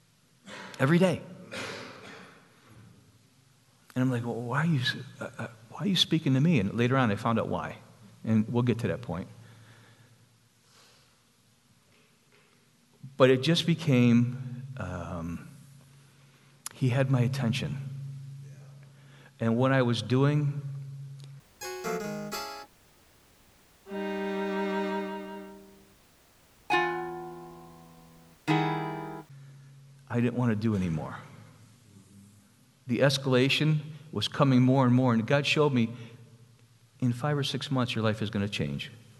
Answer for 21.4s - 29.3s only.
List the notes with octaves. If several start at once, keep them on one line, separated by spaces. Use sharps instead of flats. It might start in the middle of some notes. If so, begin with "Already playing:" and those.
F#4 C5 G#5
F3 F#3 A3 A#3
D#3 G#3
C#4 E4 G#4 D5 F5 A5
G3 D#4
E2 F4 F#5 G#5
D#3 G3 E4 G#4 F#5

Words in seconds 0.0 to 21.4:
Every day. And I'm like, well, why are you, uh, uh, why are you speaking to me? And later on, I found out why. And we'll get to that point. But it just became, um, he had my attention. And what I was doing,